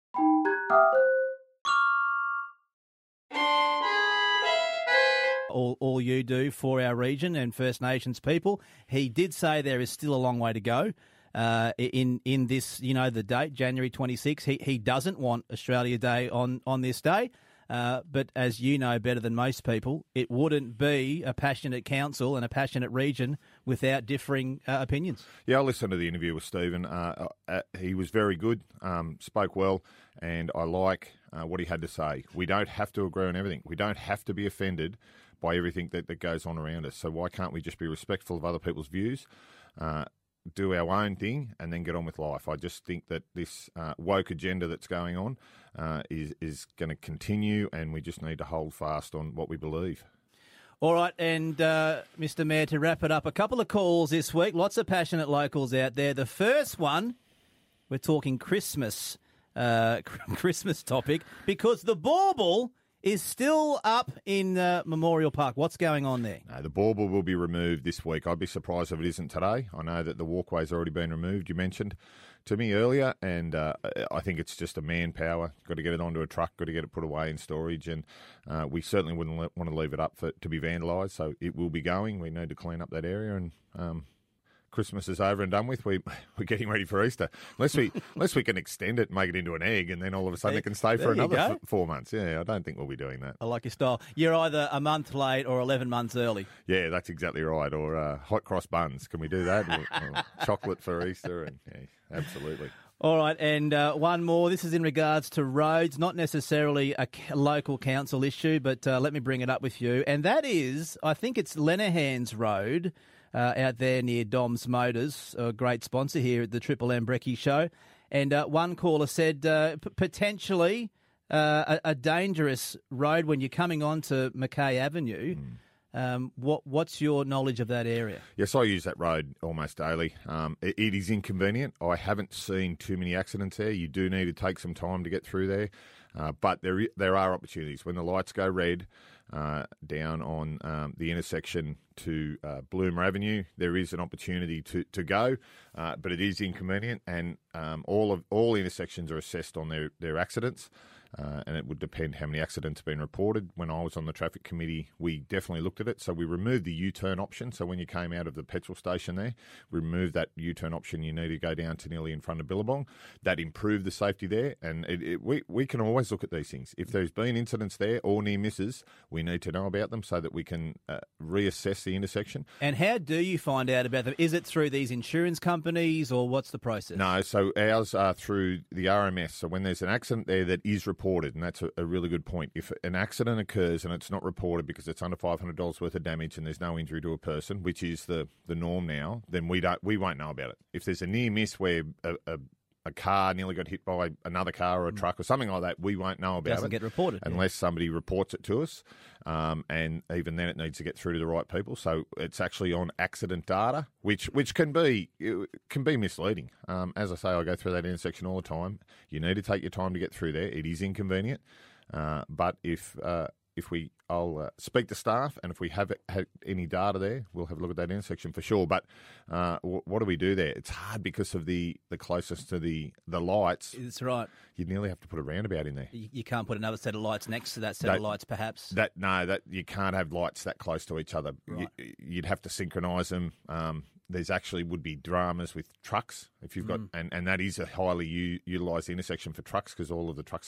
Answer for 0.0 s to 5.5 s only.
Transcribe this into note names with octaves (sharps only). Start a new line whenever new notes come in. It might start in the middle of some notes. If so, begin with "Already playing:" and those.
D#4 G5 B5
G4 A#5 F#6 G#6
E5 F#5 G5 D6 D#6 F6
C5 F#6
C#6 D6 F6 F7
D4 C6
G#4 B5
E5 F5
B4 C5 G#5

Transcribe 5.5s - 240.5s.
all all you do for our region and First Nations people, he did say there is still a long way to go uh, in in this, you know, the date January 26. He he doesn't want Australia Day on on this day. Uh, but as you know better than most people, it wouldn't be a passionate council and a passionate region without differing uh, opinions. Yeah, I listened to the interview with Stephen. Uh, uh he was very good, um, spoke well, and I like uh, what he had to say. We don't have to agree on everything. We don't have to be offended by everything that, that goes on around us. So why can't we just be respectful of other people's views? Do our own thing and then get on with life. I just think that this uh, woke agenda that's going on uh, is is going to continue, and we just need to hold fast on what we believe. All right, and uh, Mr. Mayor, to wrap it up, a couple of calls this week. Lots of passionate locals out there. The first one, we're talking Christmas, uh, Christmas topic because the bauble is still up in uh, Memorial Park. What's going on there? No, the bauble will be removed this week. I'd be surprised if it isn't today. I know that the walkway's already been removed. You mentioned to me earlier, and uh, I think it's just a manpower. Got to get it onto a truck. Got to get it put away in storage, and uh, we certainly wouldn't want to leave it up for to be vandalised. So it will be going. We need to clean up that area and. Um, Christmas is over and done with, we we're getting ready for Easter. Unless we unless we can extend it, and make it into an egg, and then all of a sudden it can stay for another f- four months. Yeah, I don't think we'll be doing that. I like your style. You're either a month late or eleven months early. Yeah, that's exactly right. Or uh, hot cross buns. Can we do that? chocolate for Easter, and yeah, absolutely. All right, and uh, one more. This is in regards to roads, not necessarily a local council issue, but uh, let me bring it up with you. And that is, I think it's Lenahan's Road uh, out there near Dom's Motors, a great sponsor here at the Triple M Brecky Show. And uh, one caller said uh, p- potentially uh, a, a, dangerous road when you're coming onto Mackay Avenue. Mm. Um, what what's your knowledge of that area? Yes, I use that road almost daily. Um, it, it is inconvenient. I haven't seen too many accidents there. You do need to take some time to get through there, uh, but there there are opportunities when the lights go red uh, down on um, the intersection to uh, Blumer Avenue. There is an opportunity to to go, uh, but it is inconvenient, and um, all of all intersections are assessed on their their accidents. Uh, and it would depend how many accidents have been reported. When I was on the traffic committee, we definitely looked at it. So we removed the U-turn option. So when you came out of the petrol station there, we removed that U-turn option. You need to go down to nearly in front of Billabong. That improved the safety there. And it, it, we, we can always look at these things. If there's been incidents there or near misses, we need to know about them so that we can uh, reassess the intersection. And how do you find out about them? Is it through these insurance companies or what's the process? No, so ours are through the RMS. So when there's an accident there that is reported, and that's a, a, really good point. If an accident occurs and it's not reported because it's under five hundred dollars worth of damage and there's no injury to a person, which is the, the norm now, then we don't we won't know about it. If there's a near miss where a, a a car nearly got hit by another car or a mm. truck or something like that, we won't know about Doesn't it. get reported unless somebody reports it to us, um, and even then it needs to get through to the right people. So it's actually on accident data, which which can be can be misleading. Um, as I say, I go through that intersection all the time. You need to take your time to get through there. It is inconvenient, uh, but if uh, if we, I'll uh, speak to staff, and if we have, any data there, we'll have a look at that intersection for sure. But uh, w- what do we do there? It's hard because of the the closest to the the lights. That's right. You'd nearly have to put a roundabout in there. You, you can't put another set of lights next to that set that, of lights, perhaps. That no, that you can't have lights that close to each other. Right. You, would have to synchronise them. Um, there's actually would be dramas with trucks if you've got, and, and that is a highly u- utilised intersection for trucks because all of the trucks